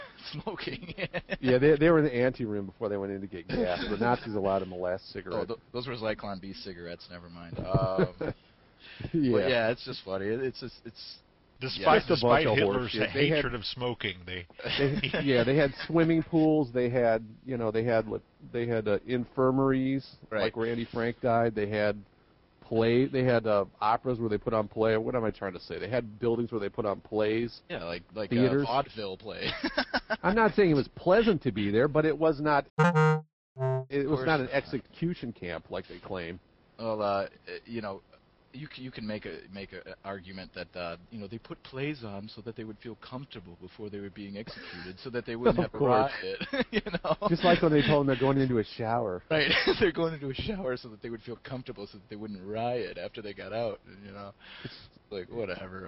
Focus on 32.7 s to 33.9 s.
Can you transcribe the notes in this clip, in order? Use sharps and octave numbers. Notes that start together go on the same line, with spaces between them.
D#3
F3
D#3
C3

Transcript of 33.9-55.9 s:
It was not an execution camp like they claim. well, uh, you know. You can, you can make a make a, a argument that uh, you know they put plays on so that they would feel comfortable before they were being executed, so that they wouldn't have a riot. you know, Just like when they told them they're going into a shower. Right, they're going into a shower so that they would feel comfortable, so that they wouldn't riot after they got out. You know, it's like whatever.